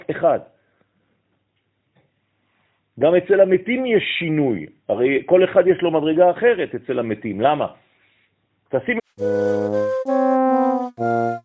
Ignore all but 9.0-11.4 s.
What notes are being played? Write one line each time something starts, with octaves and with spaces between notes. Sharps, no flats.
G#2 B4
C5
C4 C#5
B3
A#2 F5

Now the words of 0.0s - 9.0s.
אחד. גם אצל המתים יש שינוי, הרי כל אחד יש לו מדרגה אחרת אצל המתים, למה? תשים